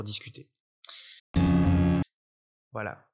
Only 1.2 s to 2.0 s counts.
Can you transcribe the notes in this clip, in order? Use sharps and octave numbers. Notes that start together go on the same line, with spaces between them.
F2 C#3
F2